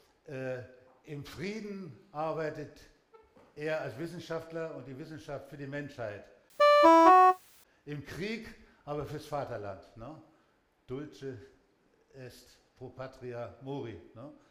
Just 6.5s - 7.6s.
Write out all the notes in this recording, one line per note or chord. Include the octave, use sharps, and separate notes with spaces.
D5
E4
F#4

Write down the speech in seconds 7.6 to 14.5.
Im Krieg aber fürs Vaterland. Ne? Dulce est pro patria mori. Ne?